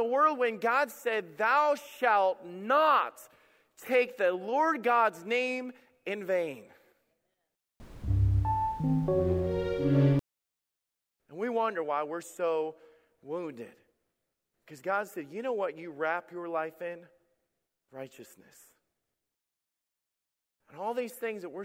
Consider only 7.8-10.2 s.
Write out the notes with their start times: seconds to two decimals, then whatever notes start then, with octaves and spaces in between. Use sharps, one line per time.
8.04 C2 G2
8.45 A5
8.80 D#3 C4
9.08 F2 F#4 C#5
9.40 A#4
9.75 C#3 C#4 D4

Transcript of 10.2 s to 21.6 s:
And we wonder why we're so wounded. Because God said, You know what you wrap your life in? Righteousness. And all these things that we're